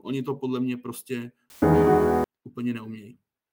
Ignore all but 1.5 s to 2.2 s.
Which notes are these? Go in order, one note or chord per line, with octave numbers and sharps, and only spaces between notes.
E2 D#3 G#3 B3 G#4
F#4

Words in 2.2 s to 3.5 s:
úplně neumějí.